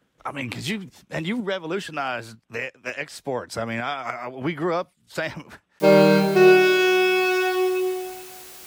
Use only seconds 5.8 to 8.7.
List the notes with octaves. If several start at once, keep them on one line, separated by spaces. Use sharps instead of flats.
D#3 G3
F#4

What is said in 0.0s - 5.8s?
I mean, because you and you revolutionized the the exports. I mean, I, I we grew up saying.